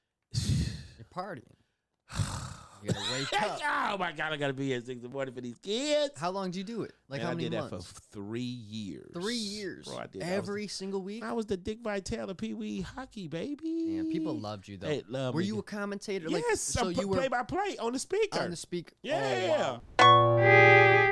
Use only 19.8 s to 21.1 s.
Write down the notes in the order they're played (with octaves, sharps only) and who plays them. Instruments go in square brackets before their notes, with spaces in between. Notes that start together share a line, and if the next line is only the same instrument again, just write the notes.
[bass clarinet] A#2 [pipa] B3 C#6
[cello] G4 G#4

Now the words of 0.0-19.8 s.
You're partying. You gotta wake up. oh my god, I gotta be at six in the morning for these kids. How long did you do it? Like Man, how I many did that for three years. Three years. bro. I did that. I was- every single week. I was the Dick Vitale Pee Wee hockey, baby. Damn, people loved you though. They love Were me. you a commentator? Like, yes, so I'm you were play by play on the speaker. on the speak. Oh, yeah, Oh, wow.